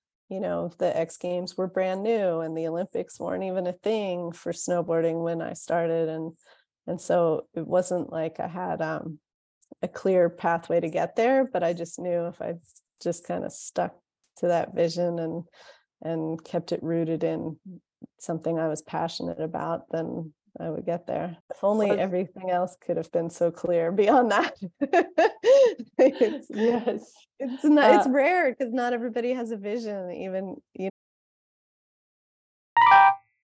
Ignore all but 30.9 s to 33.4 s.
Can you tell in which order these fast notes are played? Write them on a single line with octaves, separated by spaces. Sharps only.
A#5 B5 D6 G5